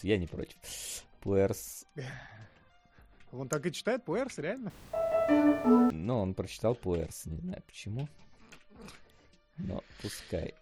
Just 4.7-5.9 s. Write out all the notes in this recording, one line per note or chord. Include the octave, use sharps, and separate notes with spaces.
E5
E5
D4 D5
D5
B3 A4